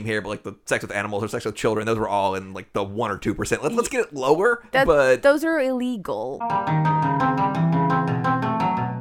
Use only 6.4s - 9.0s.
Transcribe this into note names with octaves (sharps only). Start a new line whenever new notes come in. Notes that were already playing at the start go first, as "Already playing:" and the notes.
Already playing: A#3
G3
D#3
D#4
C#3
C4
G3
E3
C#3
C4
B2
C4
A3
F#3
B2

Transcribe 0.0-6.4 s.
here, but like the sex with animals or sex with children, those were all in like the one or two percent. Let's let's get it lower. That, but those are illegal.